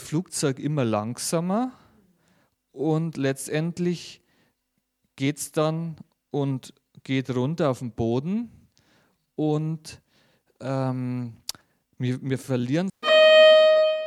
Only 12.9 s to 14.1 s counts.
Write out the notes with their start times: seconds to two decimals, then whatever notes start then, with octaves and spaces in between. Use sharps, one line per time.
13.04 D#5